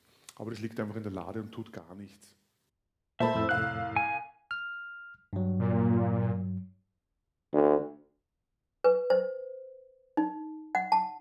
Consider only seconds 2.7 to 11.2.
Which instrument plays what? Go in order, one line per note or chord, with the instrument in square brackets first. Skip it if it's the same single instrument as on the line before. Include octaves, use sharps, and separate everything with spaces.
[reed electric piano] A#2 A3 [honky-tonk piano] C5 A5 B5 [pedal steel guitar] E5
[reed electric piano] F2 A2 E6
[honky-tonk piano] C2 F5 [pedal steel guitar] F#6
[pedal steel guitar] G#5
[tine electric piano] F6
G2 F#3
[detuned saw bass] A#2
[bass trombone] D2
[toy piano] B4
C5
D#4
F#5
A5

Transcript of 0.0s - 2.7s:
Aber das liegt einfach in der Lade und tut gar nichts.